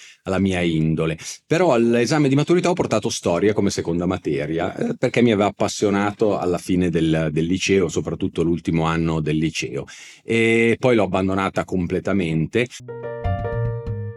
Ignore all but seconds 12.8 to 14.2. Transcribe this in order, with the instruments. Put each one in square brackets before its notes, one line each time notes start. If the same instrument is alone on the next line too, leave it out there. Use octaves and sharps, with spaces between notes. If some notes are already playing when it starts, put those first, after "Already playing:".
Already playing: [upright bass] B2
[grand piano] A#4
A#4 D5
[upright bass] F#2 [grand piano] D5 F5
[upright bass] G#2
[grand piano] A#4 D5
[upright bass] A#2
B2
G#2